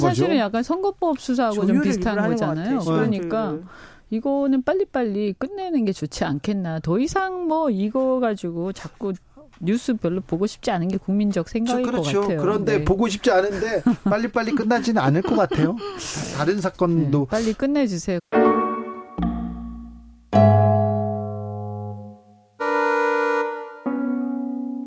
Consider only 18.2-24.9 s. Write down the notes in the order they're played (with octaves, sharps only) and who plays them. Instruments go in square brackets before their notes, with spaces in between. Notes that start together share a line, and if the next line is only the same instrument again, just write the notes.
[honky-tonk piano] A3 A#3 D4 F#4
C#6
[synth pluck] A#1 A#3
[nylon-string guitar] G#2 E5
[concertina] D4 A#4 B4
[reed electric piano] B3 C#4